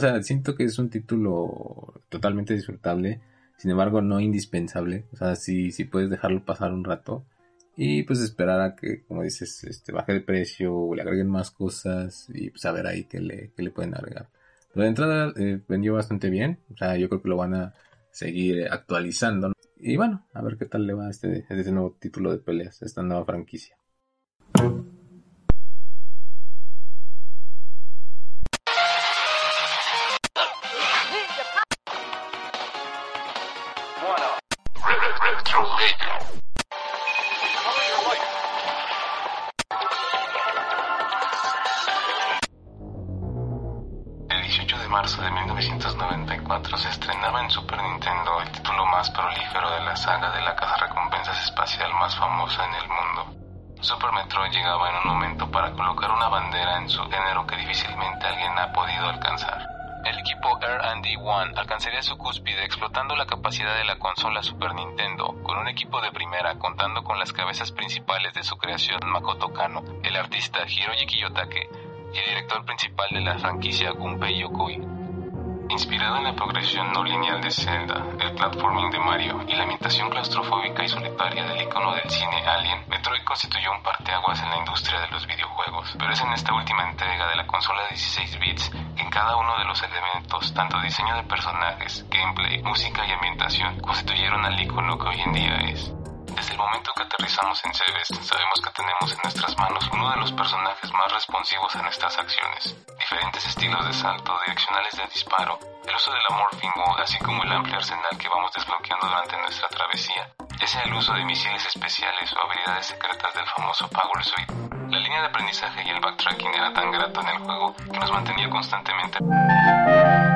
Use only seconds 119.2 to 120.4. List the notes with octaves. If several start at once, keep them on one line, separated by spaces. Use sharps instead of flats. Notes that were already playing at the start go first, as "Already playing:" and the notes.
Already playing: D3 F3 A#3
G5
A5
G5
F5
D3 F3 C4 D#5
G5